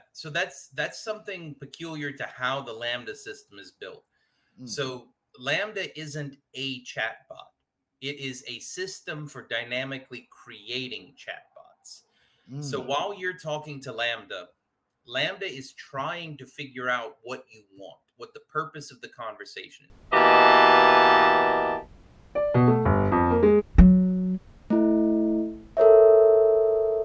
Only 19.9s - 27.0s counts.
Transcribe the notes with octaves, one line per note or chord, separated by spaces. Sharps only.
B2 E3 A#3 G4 D#5 A5
D5
B2
A3
G1
F2
A#3
G#3
F#3
A3 E4
A4 A#4 C#5 E5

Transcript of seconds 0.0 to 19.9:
So that's that's something peculiar to how the LaMDA system is built. Mm-hmm. So LaMDA isn't a chatbot. It is a system for dynamically creating chatbots. Mm-hmm. So while you're talking to LaMDA, LaMDA is trying to figure out what you want, what the purpose of the conversation